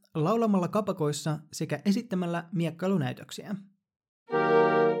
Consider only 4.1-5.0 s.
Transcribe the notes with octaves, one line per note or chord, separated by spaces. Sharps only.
D#3 F#3 A#3 G4 A#4